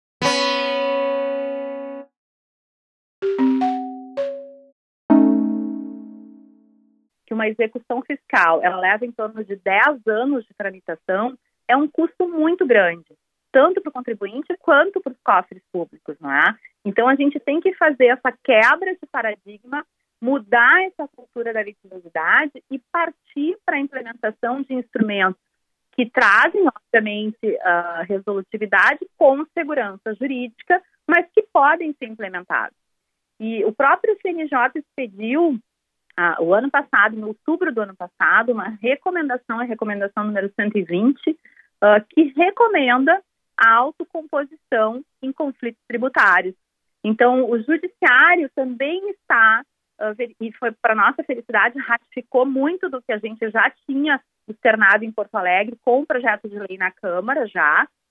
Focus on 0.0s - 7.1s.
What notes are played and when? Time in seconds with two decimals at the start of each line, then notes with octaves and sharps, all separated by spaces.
0.22 B3 C#4
3.22 G4
3.39 C4
3.61 F#5
4.17 C#5
5.10 A3 C#4 D#4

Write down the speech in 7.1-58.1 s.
que uma execução fiscal ela leva em torno de 10 anos de tramitação, é um custo muito grande, tanto para o contribuinte quanto para os cofres públicos, não é? Então a gente tem que fazer essa quebra de paradigma mudar essa cultura da litigiosidade e partir para a implementação de instrumentos que trazem, obviamente, a resolutividade com segurança jurídica, mas que podem ser implementados. E o próprio CNJ expediu, ah, o ano passado, em outubro do ano passado, uma recomendação, a recomendação número 120, ah, que recomenda a autocomposição em conflitos tributários. Então, o judiciário também está ah, e foi para nossa felicidade, ratificou muito do que a gente já tinha externado em Porto Alegre com o projeto de lei na Câmara já,